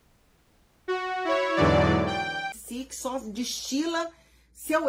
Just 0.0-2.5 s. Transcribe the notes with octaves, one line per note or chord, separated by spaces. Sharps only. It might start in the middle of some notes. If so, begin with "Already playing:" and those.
F#4
E4 C#5
E2 G#2 D3 E3 F#3 D5
G5